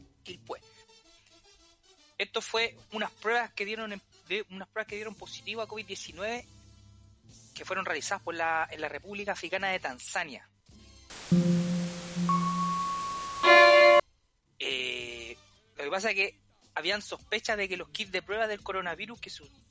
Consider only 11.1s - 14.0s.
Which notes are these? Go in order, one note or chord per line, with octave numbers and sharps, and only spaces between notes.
F3
C#6
F4 D5 C#6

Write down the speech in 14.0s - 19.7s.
Eh, lo que pasa es que habían sospechas de que los kits de prueba del coronavirus que su-